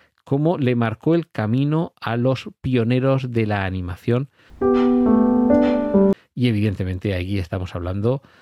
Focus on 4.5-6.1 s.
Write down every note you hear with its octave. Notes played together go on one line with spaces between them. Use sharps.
B3 G4
A3
D4
G3